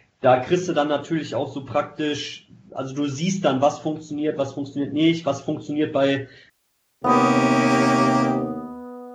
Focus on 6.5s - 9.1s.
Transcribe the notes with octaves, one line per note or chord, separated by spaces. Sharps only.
D#2 C3 A#3 B3 C#4 G4 D#5